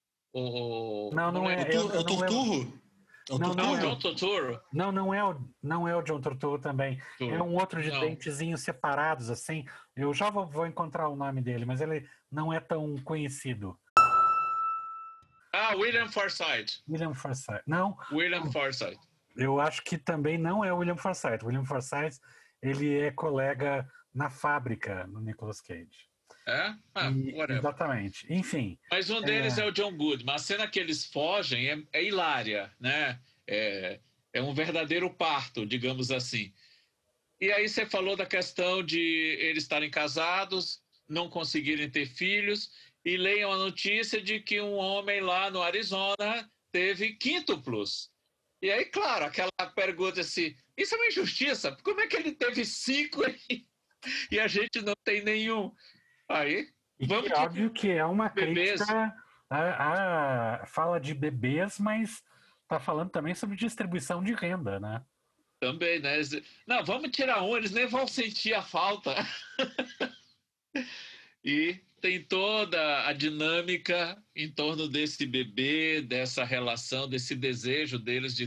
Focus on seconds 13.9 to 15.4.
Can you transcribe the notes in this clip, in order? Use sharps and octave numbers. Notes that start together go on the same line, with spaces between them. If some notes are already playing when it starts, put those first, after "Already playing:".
E6